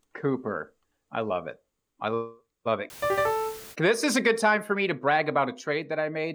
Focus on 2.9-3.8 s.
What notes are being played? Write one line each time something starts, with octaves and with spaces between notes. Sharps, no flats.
D5
G4
D5
A4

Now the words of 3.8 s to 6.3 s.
This is a good time for me to brag about a trade that I made